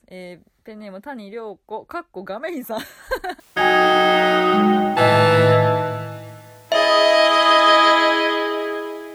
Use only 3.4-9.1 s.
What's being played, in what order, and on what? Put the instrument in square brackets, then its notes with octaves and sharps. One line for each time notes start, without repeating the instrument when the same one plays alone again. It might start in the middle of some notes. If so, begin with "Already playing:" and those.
[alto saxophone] F#3 [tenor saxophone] D#4 [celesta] G5 G#5 G#6
[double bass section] G#3 [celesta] G5
[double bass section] A2 D#3 [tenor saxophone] E3 [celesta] D#5 G#5 [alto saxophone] A5
[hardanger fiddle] E4 G#4 [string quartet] D#5 [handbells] E5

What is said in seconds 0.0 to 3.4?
えー、ペンネーム谷良子、かっこガメインさん。